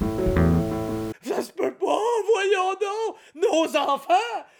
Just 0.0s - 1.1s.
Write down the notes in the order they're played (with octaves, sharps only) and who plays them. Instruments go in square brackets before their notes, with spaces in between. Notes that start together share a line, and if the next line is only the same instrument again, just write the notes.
[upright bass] F#2 [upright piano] A2
[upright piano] F#3
[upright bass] F#2
[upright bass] E2 [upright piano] A2
[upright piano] A2
A2
A2